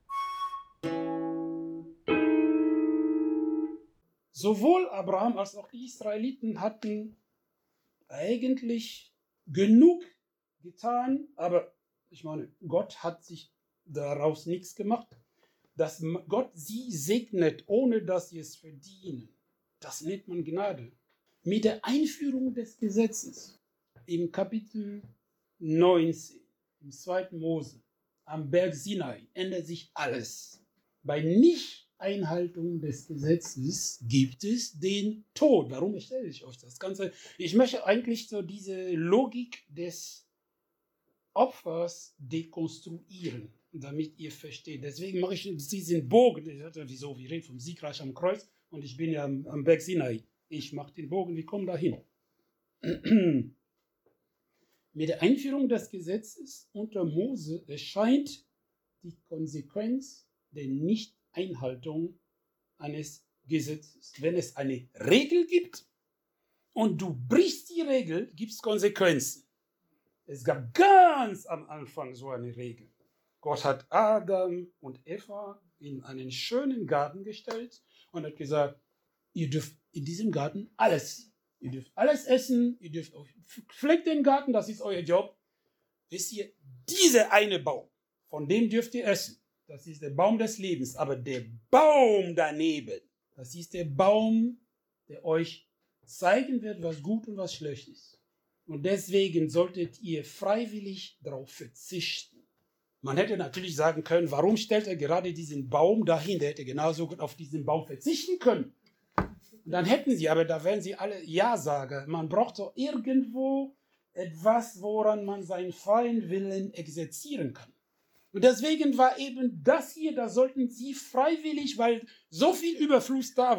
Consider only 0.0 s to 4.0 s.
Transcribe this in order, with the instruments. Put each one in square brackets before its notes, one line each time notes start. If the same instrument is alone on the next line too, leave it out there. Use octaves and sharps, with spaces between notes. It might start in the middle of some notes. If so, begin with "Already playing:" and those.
[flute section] C#6
[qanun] E3 C#4
[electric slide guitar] D#4 E4 G#4 A4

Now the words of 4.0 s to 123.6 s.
Sowohl Abraham als auch die Israeliten hatten eigentlich genug getan, aber ich meine, Gott hat sich daraus nichts gemacht, dass Gott sie segnet, ohne dass sie es verdienen. Das nennt man Gnade. Mit der Einführung des Gesetzes im Kapitel 19, im zweiten Mose, am Berg Sinai, ändert sich alles. Bei Nicht-Einhaltung des Gesetzes gibt es den Tod. Warum stelle ich euch das Ganze? Ich möchte eigentlich so diese Logik des Opfers dekonstruieren, damit ihr versteht. Deswegen mache ich diesen Bogen. Wieso? Wir reden vom Siegreich am Kreuz und ich bin ja am, am Berg Sinai. Ich mache den Bogen, wir kommen dahin. Mit der Einführung des Gesetzes unter Mose erscheint die Konsequenz der Nichteinhaltung eines Gesetzes. Wenn es eine Regel gibt und du brichst die Regel, gibt es Konsequenzen. Es gab ganz am Anfang so eine Regel. Gott hat Adam und Eva in einen schönen Garten gestellt und hat gesagt, ihr dürft in diesem Garten alles. Ihr dürft alles essen, ihr dürft pflegt den Garten, das ist euer Job. Wisst ihr, dieser eine Baum, von dem dürft ihr essen. Das ist der Baum des Lebens. Aber der Baum daneben, das ist der Baum, der euch zeigen wird, was gut und was schlecht ist. Und deswegen solltet ihr freiwillig darauf verzichten. Man hätte natürlich sagen können, warum stellt er gerade diesen Baum dahin? Der hätte genauso gut auf diesen Baum verzichten können. Und dann hätten sie, aber da wären sie alle Ja-Sager. Man braucht doch irgendwo etwas, woran man seinen freien Willen exerzieren kann. Und deswegen war eben das hier, da sollten sie freiwillig, weil so viel Überfluss da